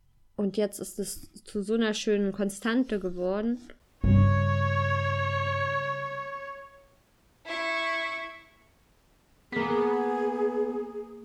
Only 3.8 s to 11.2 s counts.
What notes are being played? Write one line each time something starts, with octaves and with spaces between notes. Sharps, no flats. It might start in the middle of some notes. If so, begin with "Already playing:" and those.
G2 C#3 G3 C#5
E4 C#6
A#3 B3 G#4 B6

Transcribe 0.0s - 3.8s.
Und jetzt ist es zu so einer schönen Konstante geworden.